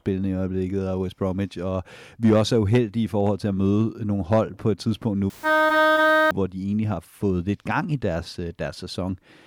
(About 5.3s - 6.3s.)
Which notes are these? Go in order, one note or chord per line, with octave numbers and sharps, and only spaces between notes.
D#4
D#4
D#4